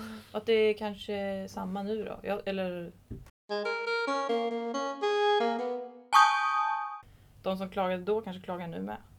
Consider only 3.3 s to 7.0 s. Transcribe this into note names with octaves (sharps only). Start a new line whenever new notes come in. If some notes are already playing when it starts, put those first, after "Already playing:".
G#3
A#4
A#4
C#4
A#3
A#3
C#4
G#4
A#3
B3
G#5 A5 C#6 D#6 G6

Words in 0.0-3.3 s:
att det är kanske samma nu då. Jag, eller